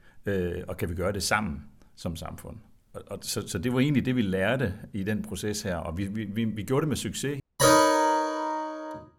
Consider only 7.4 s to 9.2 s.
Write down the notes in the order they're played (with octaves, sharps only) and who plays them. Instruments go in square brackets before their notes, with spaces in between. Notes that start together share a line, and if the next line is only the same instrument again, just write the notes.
[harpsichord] D#4 A#4 B4 C#5 A#5 B5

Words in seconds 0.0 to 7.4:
øh, og kan vi gøre det sammen som samfund? Og, og, så, så det var egentlig det, vi lærte i den proces her, og vi, vi, vi gjorde det med succes.